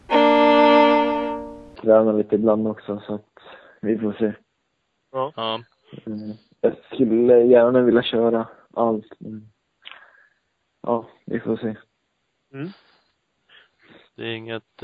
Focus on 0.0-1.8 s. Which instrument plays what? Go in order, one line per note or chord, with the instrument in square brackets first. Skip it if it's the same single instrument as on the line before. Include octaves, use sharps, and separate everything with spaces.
[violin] A#3 D4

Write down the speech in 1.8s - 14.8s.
träna lite ibland också, så att vi får se. Ja. Ja. Mm. Jag skulle gärna vilja köra allt, men ja, vi får se. Mm. Det är inget